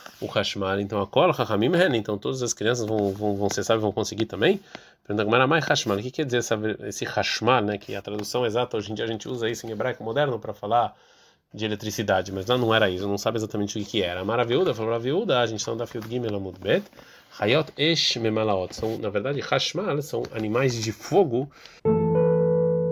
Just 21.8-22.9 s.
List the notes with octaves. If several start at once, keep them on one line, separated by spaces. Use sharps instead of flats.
F#2 E3 A3 A4
B4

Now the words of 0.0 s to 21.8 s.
o Hashmal, então a Kol Hachamim então todas as crianças vão, vão, vão ser sábias vão conseguir também? Pergunta como mais Hashmal, o que quer dizer essa, esse Hashmal, né, que a tradução exata, hoje em dia a gente usa isso em hebraico moderno para falar de eletricidade, mas lá não era isso, não sabe exatamente o que era. Maravilhuda, falou Maravilhuda, a gente está no Dafio Gimel Amud Bet, Hayot Esh Memalaot, são, na verdade, Hashmal são animais de fogo